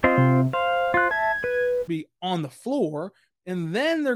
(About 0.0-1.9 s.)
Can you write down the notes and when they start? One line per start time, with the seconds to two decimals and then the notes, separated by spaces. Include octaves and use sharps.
0.04 C4 F4 C5 D#5
0.18 C3
0.53 C5 F5
0.94 F4 F#6
1.11 E5 A5 G#6
1.44 B4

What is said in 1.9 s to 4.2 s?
be on the floor. And then they're